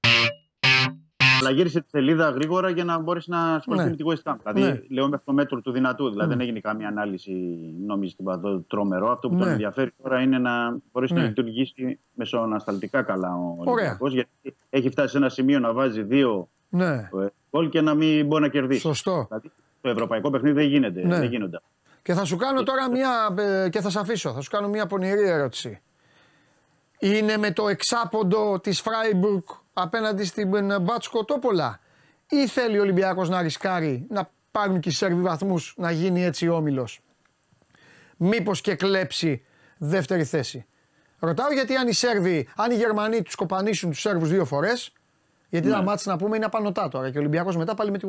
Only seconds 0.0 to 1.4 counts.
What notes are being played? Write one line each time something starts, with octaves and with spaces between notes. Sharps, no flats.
A#2
C3
C3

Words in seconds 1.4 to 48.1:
αλλά γύρισε τη σελίδα γρήγορα για να μπορέσεις να ασχοληθεί Ναι. με τη West Ham. Δηλαδή, Ναι. λέω μέχρι το μέτρο του δυνατού. Δηλαδή, δεν έγινε καμία ανάλυση, νόμιζε τίποτα τρομερό. Αυτό που Ναι. τον ενδιαφέρει τώρα είναι να μπορέσει Ναι. να λειτουργήσει μεσοανασταλτικά καλά ο Ωραία. Ολυμπιακός, Γιατί έχει φτάσει σε ένα σημείο να βάζει δύο Ναι. ε, γκολ και να μην μπορεί να κερδίσει. Σωστό. Δηλαδή, το ευρωπαϊκό παιχνίδι δεν γίνεται. Ναι. Δεν γίνονται. Και θα σου κάνω τώρα μία. ε, και θα σε αφήσω. Θα σου κάνω μία πονηρή ερώτηση. Είναι με το εξάποντο της Φράιμπουργκ απέναντι στην ε, Μπάτσκο Τόπολα ή θέλει ο Ολυμπιακός να ρισκάρει να πάρουν και οι Σέρβοι βαθμούς να γίνει έτσι όμιλος. Μήπως και κλέψει δεύτερη θέση. Ρωτάω γιατί αν οι Σέρβοι, αν οι Γερμανοί τους κοπανίσουν τους Σέρβους δύο φορές, γιατί τα μάτς να πούμε είναι απανωτά τώρα και ο Ολυμπιακός μετά πάλι με τη